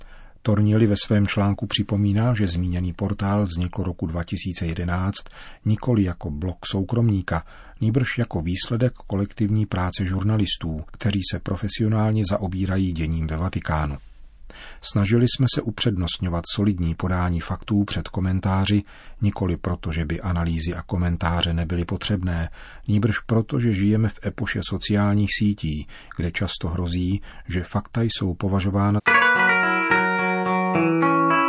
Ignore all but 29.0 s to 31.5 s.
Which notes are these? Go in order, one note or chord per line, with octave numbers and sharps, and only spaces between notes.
A#3 B4
C#5
B4
F#3 B4
A#4
E4
F#3 A#4
F#3
F#3
E3
C#4
E4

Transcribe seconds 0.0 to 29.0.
Tornieli ve svém článku připomíná, že zmíněný portál vznikl roku 2011 nikoli jako blok soukromníka, nýbrž jako výsledek kolektivní práce žurnalistů, kteří se profesionálně zaobírají děním ve Vatikánu. Snažili jsme se upřednostňovat solidní podání faktů před komentáři, nikoli proto, že by analýzy a komentáře nebyly potřebné, níbrž proto, že žijeme v epoše sociálních sítí, kde často hrozí, že fakta jsou považována